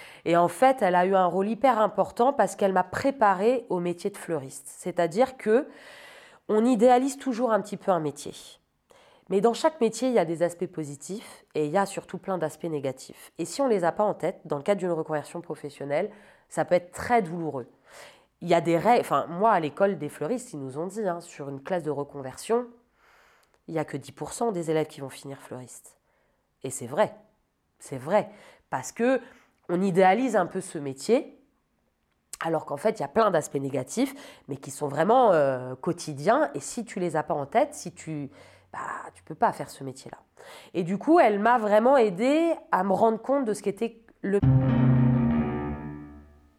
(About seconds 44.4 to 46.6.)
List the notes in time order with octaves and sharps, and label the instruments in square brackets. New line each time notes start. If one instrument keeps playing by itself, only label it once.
[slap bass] C3 C4
D2
A#3
C3
D2
D2
D2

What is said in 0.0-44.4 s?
Et en fait, elle a eu un rôle hyper important parce qu'elle m'a préparé au métier de fleuriste. C'est-à-dire que on idéalise toujours un petit peu un métier. Mais dans chaque métier, il y a des aspects positifs et il y a surtout plein d'aspects négatifs. Et si on ne les a pas en tête, dans le cadre d'une reconversion professionnelle, ça peut être très douloureux. Il y a des règles, enfin moi à l'école des fleuristes, ils nous ont dit, hein, sur une classe de reconversion, il n'y a que 10% des élèves qui vont finir fleuristes. Et c'est vrai, c'est vrai, parce que on idéalise un peu ce métier, alors qu'en fait, il y a plein d'aspects négatifs, mais qui sont vraiment euh, quotidiens. Et si tu les as pas en tête, si tu bah, tu peux pas faire ce métier-là. Et du coup, elle m'a vraiment aidé à me rendre compte de ce qu'était le